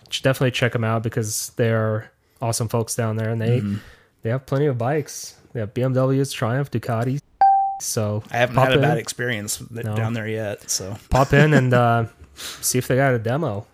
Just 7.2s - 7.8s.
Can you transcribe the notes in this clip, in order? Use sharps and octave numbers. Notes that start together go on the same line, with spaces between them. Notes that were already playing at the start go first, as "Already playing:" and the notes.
G5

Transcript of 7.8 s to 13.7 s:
So I haven't had a in, bad experience No. down there yet. So pop in and uh, see if they got a demo.